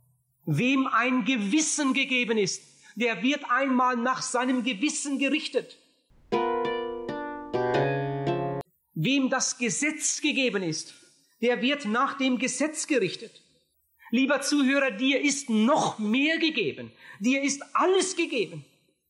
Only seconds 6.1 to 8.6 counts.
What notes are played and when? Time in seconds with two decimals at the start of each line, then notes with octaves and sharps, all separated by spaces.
6.32 B3 F4 A#4 B4
6.65 D5
7.09 D4
7.54 B2 G4
7.74 C#3 D4 D#5 G#5
8.27 F3 E5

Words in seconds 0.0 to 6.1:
Wem ein Gewissen gegeben ist, der wird einmal nach seinem Gewissen gerichtet.